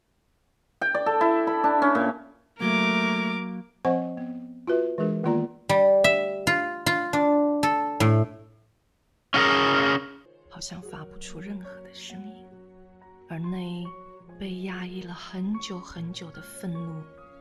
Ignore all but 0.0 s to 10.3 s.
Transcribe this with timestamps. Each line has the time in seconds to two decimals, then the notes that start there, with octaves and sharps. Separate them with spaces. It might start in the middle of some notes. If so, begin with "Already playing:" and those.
0.81 G5
0.94 D5
1.06 A4
1.21 E4
1.47 B5
1.64 D4
1.82 C#4
1.95 A#2
2.61 F#3 A3 A#3 A#4 D6
3.85 F3 C4 C5 D#5 F#5 C#6
4.17 B3
4.68 F4 F#4 B4 E5
4.98 E3 G#3 D4 G#4 A#4
5.23 D#3 A#3 B3 F4 D5 A#5
5.69 G3
6.04 E5
6.47 F4
6.86 F4
7.13 D4
7.63 A4
8.00 A2
9.34 C#4 F4 F#4 G#4 A#4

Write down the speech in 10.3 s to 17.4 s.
好像发不出任何的声音，而那被压抑了很久很久的愤怒，